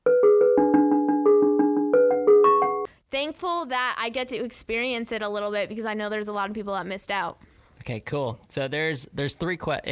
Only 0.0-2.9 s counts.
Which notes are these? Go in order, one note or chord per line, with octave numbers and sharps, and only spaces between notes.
B4
G#4
B4
D4
D4
D4
D4
G#4
D4
D4
D4
B4
F#5
G#4
C#6
F#5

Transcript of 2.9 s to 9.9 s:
Thankful that I get to experience it a little bit because I know there's a lot of people that missed out. Okay, cool. So there's there's three questions.